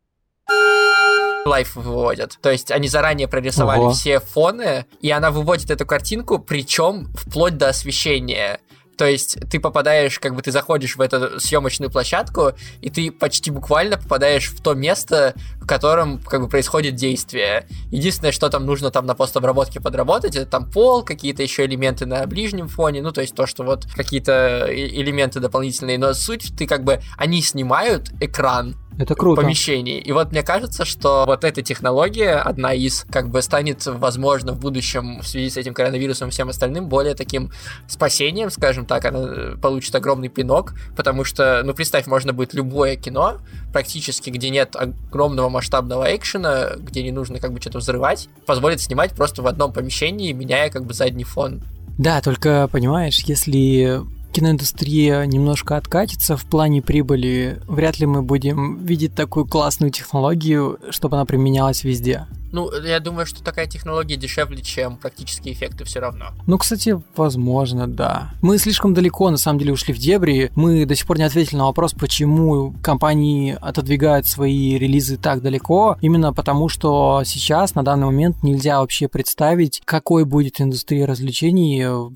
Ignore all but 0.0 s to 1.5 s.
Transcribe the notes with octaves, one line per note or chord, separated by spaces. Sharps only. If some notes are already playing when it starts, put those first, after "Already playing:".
G#4 G5 F6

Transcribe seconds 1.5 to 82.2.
лайф выводят. То есть они заранее прорисовали Ого. все фоны, и она выводит эту картинку, причем вплоть до освещения. То есть ты попадаешь, как бы ты заходишь в эту съемочную площадку, и ты почти буквально попадаешь в то место, в котором как бы происходит действие. Единственное, что там нужно там на постобработке подработать, это там пол, какие-то еще элементы на ближнем фоне, ну то есть то, что вот какие-то элементы дополнительные, но суть ты как бы, они снимают экран, это круто. помещений. И вот мне кажется, что вот эта технология, одна из, как бы станет, возможно, в будущем в связи с этим коронавирусом и всем остальным более таким спасением, скажем так, она получит огромный пинок, потому что, ну, представь, можно будет любое кино, практически, где нет огромного масштабного экшена, где не нужно как бы что-то взрывать, позволит снимать просто в одном помещении, меняя как бы задний фон. Да, только понимаешь, если киноиндустрия немножко откатится в плане прибыли, вряд ли мы будем видеть такую классную технологию, чтобы она применялась везде. Ну, я думаю, что такая технология дешевле, чем практические эффекты все равно. Ну, кстати, возможно, да. Мы слишком далеко, на самом деле, ушли в дебри. Мы до сих пор не ответили на вопрос, почему компании отодвигают свои релизы так далеко. Именно потому, что сейчас, на данный момент, нельзя вообще представить, какой будет индустрия развлечений э,